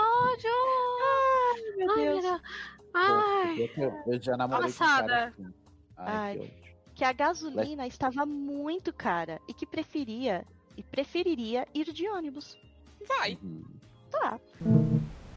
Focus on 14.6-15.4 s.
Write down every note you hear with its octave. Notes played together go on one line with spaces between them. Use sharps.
B2 D#3 E3 A3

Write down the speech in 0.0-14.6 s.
ódio! Ai, meu Deus. Deus. Ai, Eu, eu- já namorei com um Passada. cara assim. Ai, Ai. que ódio. Que a gasolina estava muito cara e que preferia e preferiria ir de ônibus. Vai. Uhum. Tá.